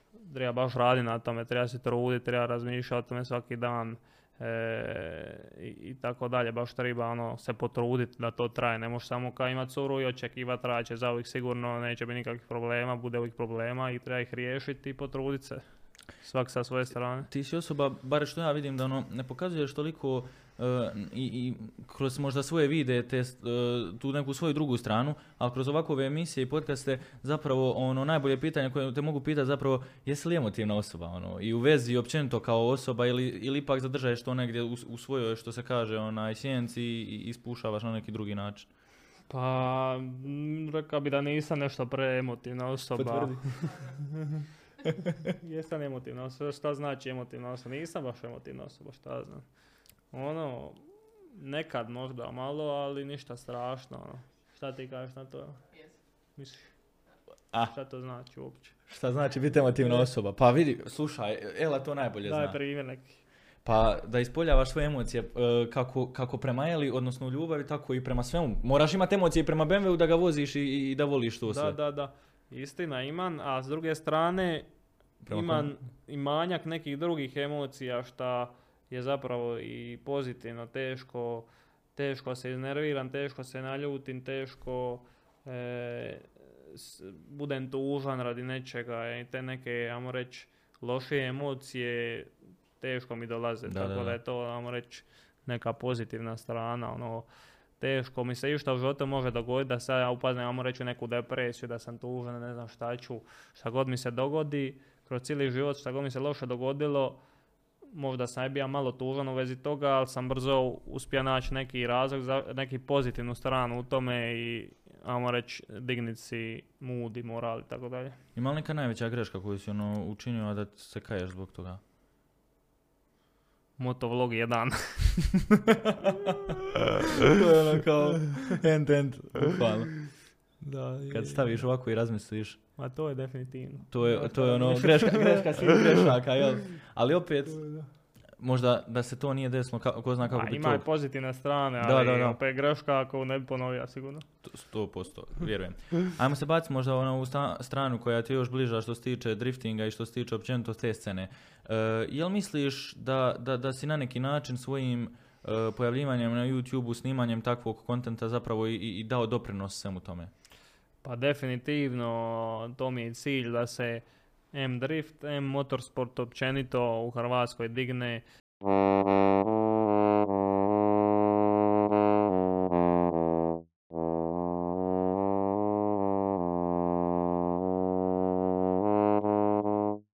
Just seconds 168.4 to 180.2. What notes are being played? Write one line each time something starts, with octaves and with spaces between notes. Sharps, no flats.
G2
G2
A2
G#2
G2
G#2
G#2
F#2
F2
E2
E2
F2
F#2
G2
G#2
G2
F2
F#2
G#2
G#2
G#2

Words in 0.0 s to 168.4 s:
treba baš raditi na tome, treba se truditi, treba razmišljati o tome svaki dan e, i, i tako dalje, baš treba ono, se potruditi da to traje, ne možeš samo kao imati curu i očekivati traće za uvijek sigurno, neće biti nikakvih problema, bude uvijek problema i treba ih riješiti i potruditi se, svak sa svoje strane. Ti si osoba, bar što ja vidim, da ono, ne pokazuješ toliko e, i, i kroz možda svoje videe, te, e, tu neku svoju drugu stranu, ali kroz ovakve emisije i podcaste zapravo ono najbolje pitanje koje te mogu pitati zapravo jesi li emotivna osoba ono, i u vezi općenito kao osoba ili, ili ipak zadržaješ to negdje u, u svojoj što se kaže onaj sjenci i ispušavaš na neki drugi način. Pa, rekao bi da nisam nešto preemotivna osoba. Potvrdi. Jesam emotivna osoba, šta znači emotivna osoba? Nisam baš emotivna osoba, šta znam. Ono, nekad možda malo, ali ništa strašno. Ono. Šta ti kažeš na to? Misliš? A. Šta to znači uopće? Šta znači biti emotivna osoba? Pa vidi, slušaj, Ela to najbolje Daj zna. primjer neki. Pa da ispoljavaš svoje emocije e, kako, kako prema Eli, odnosno u ljubavi, tako i prema svemu. Moraš imati emocije i prema BMW-u da ga voziš i, i da voliš to sve. Da, da, da. Istina imam, a s druge strane Prema imam i manjak nekih drugih emocija šta je zapravo i pozitivno, teško, teško se iznerviram, teško se naljutim, teško e, s- budem tužan radi nečega i te neke, ajmo reći, lošije emocije teško mi dolaze, Da, tako da, da, da. je to, ajmo reći, neka pozitivna strana, ono, teško mi se išta u životu može dogoditi da sad ja upadnem, ajmo reći, u neku depresiju, da sam tužan, ne znam šta ću, šta god mi se dogodi, kroz cijeli život, šta god mi se loše dogodilo, možda sam ja bio malo tužan u vezi toga, ali sam brzo uspio naći neki razlog, za, neki pozitivnu stranu u tome i, ajmo reći, dignit si mood i moral i tako dalje. Ima li neka najveća greška koju si ono učinio, a da se kaješ zbog toga? Motovlog 1. to je ono kao end da, Kad staviš ovako i razmisliš, Ma to je definitivno. to je, to je ono greška, greška svih grešaka, jel? Ali opet, možda da se to nije desilo, ka- ko zna kako A bi ima i to... pozitivne strane, Da, ali da, da. opet greška ako ne bi ponovio sigurno. Sto posto, vjerujem. Ajmo se baciti možda ono u sta- stranu koja ti je još bliža što se tiče driftinga i što se tiče općenito te scene. E, jel misliš da, da, da si na neki način svojim e, pojavljivanjem na YouTube-u, snimanjem takvog kontenta zapravo i, i dao doprinos svemu tome? Pa definitivno to mi je cilj da se M drift, M motorsport općenito u Hrvatskoj digne,